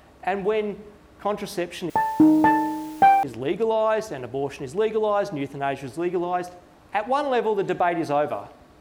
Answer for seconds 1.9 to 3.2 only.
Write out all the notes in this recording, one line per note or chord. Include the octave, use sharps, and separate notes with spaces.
A5
D#4
A5
G5